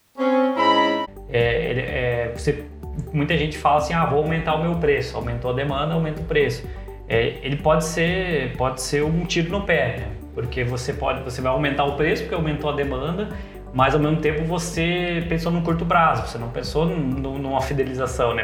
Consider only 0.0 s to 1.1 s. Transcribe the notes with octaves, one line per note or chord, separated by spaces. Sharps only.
C4 C#4
G#2 C#4 D#4 E4 A#5 B5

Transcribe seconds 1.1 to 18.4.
é, é, você, muita gente fala assim, ah, vou aumentar o meu preço. Aumentou a demanda, aumenta o preço. É, ele pode ser, pode ser um tiro no pé, né? Porque você pode, você vai aumentar o preço porque aumentou a demanda, mas ao mesmo tempo você pensou no curto prazo, você não pensou numa fidelização, né?